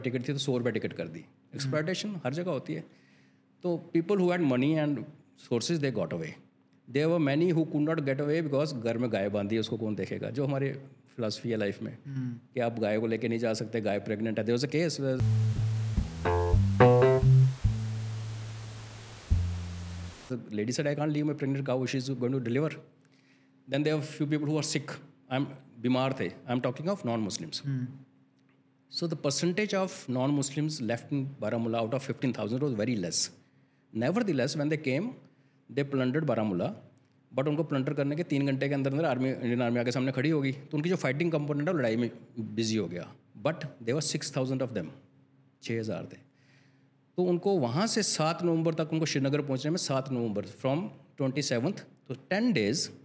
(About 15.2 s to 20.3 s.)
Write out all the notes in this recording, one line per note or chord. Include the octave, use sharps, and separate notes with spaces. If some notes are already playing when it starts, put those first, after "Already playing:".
Already playing: A2
A2
E2
F2
G2
B2
C3
C3
A2
F2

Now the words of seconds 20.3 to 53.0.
lady said I can't leave my pregnant cow she is going to deliver then there few people who are sick I am बीमार थे I am talking of non Muslims So the percentage of non-Muslims left in Baramulla out of 15,000 was very less. Nevertheless, when they came, they plundered Baramulla. But उनको plunder करने के तीन घंटे के अंदर अंदर आर्मी इंडियन आर्मी आके सामने खड़ी होगी। तो उनकी जो फाइटिंग कंपोनेंट है लड़ाई में बिज़ी हो गया। But they were six thousand of them छः हज़ार थे। तो उनको वहाँ से सात नवंबर तक उनको श्रीनगर पहुँचने में सात नवंबर from twenty seventh to ten days